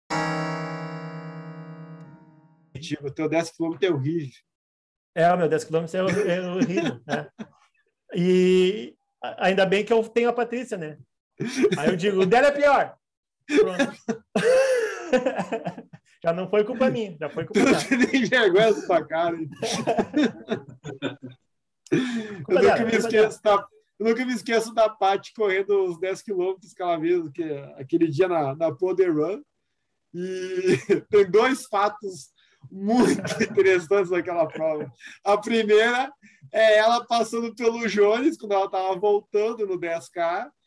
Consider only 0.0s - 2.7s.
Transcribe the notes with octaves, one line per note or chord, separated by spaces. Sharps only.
D#3 E3 C#4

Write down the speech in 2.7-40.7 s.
contigo. O teu 10 km é horrível. É, o meu 10 km é, é horrível. né? E ainda bem que eu tenho a Patrícia, né? Aí eu digo, o dela é pior. Pronto. já não foi culpa minha, já foi culpa dela. Você nem vergonha essa cara. eu, nunca me esqueço da, eu nunca me esqueço da Paty correndo os 10 quilômetros que ela fez, que, aquele dia na, na Poder Run. E tem dois fatos muito interessantes naquela prova. A primeira é ela passando pelo Jones, quando ela estava voltando no 10K,